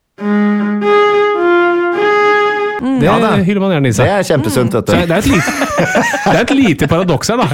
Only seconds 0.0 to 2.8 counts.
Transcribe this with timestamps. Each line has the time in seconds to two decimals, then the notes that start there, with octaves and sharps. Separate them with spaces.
0.21 G#3
0.84 G#4
1.37 F4
1.95 G#4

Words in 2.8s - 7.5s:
Det Ja, hyller man gjerne i Det seg. er kjempesunt, vet du. det, er et lite, det er et lite paradoks her, da.